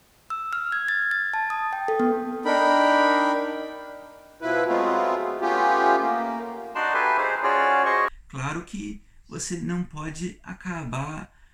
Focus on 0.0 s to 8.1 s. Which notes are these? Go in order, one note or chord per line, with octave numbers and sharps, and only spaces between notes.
E6
F6
G#6
A6
A6
A5
D#6
G5
A4
B3
D4 D#4 A#4 G5 B5
B2 F3 E4 B4
F#3 G#3 A3 B3 C4 F4
A3 B3 C#4 F4 G4
A#3
D4 D#4 F#4 D5 A5 C6
G4 A4 B4 E5 G#5 C6
D#4 G#4 C5 F5
C#4 F4 F#4 G#4 C#5 D5
C5 C#5 D#5 C6 C#6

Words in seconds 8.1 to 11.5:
Claro que você não pode acabar